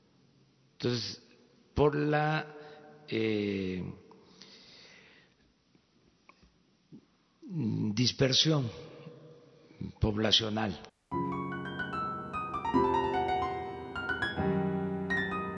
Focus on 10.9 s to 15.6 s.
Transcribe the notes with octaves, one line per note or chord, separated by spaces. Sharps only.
F#2 C#3 F3 B5
C#6
F#6
G6
F#6
E6
D#6
D6
A#5
F2 C3 F3 B5
A5
A#5
A5
F#5
F#5
C6
F6
F#6
G#6
F#2 D#3 G3
A#6
A6
D#6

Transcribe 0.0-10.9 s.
Entonces, por la eh, dispersión poblacional